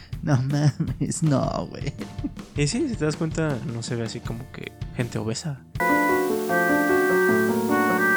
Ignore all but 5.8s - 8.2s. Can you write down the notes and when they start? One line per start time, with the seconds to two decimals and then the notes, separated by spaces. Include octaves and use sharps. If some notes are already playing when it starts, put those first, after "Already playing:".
Already playing: F3 A3 F#4 B4
5.89 D4
6.09 F#4
6.29 A3
6.49 F3 G4
6.69 D4
6.89 F#4
7.10 F#3
7.29 A2
7.49 A#3
7.69 D4 F#4
7.89 F#3
7.99 G4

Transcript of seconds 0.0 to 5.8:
No mames, no, güey. Y sí, si te das cuenta, no se ve así como que gente obesa.